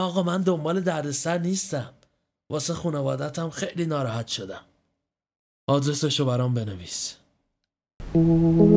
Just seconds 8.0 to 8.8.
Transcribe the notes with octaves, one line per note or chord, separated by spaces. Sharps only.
E3
G#3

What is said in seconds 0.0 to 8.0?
آقا من دنبال دردسر نیستم. واسه خانوادتم خیلی ناراحت شدم. آدرسشو برام بنویس.